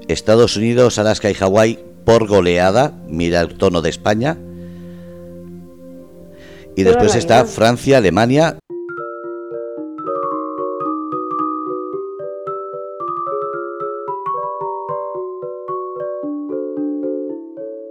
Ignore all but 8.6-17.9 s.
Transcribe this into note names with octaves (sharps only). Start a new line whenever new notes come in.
F4
F6
A#4 D5 E6
F4
A#4 D5
D#4
E6
F#4 A#4 C#5 D#6
D6
C#6
D#4 C6
F#4 A#4 C#5 C#6
D#6
D#4 D6
F#4 B4 D#6
D6
D#4 D#6
F#4 B4
G4
B4 D5
G4 E6
B4 D5
F4 D6
D#6
D6
G#4 C#5 E6
E6
F4 F6
G#4 C#5 E6
G4 B5
C#6
B4 D5
B5
G4 A#5
B4 D5 C6
F#4
B4 D5
F#4 C#6
B4 D5
D4
F#4 A4 C5
D4
F#4 A4 C5
E4
A4 C#5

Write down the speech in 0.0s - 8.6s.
Estados Unidos, Alaska y Hawái por goleada, mira el tono de España. Y después está Francia, Alemania